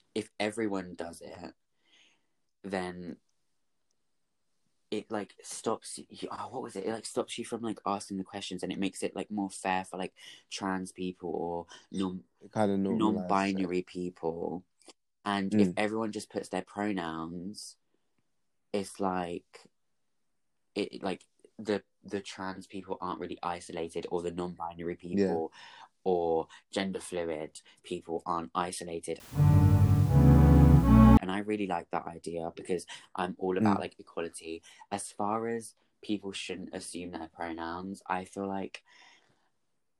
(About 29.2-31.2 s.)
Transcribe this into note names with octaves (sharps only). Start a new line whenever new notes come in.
G#1 F#2 D3
D2 C#3 E3 B3
B1 B2 A3 C#4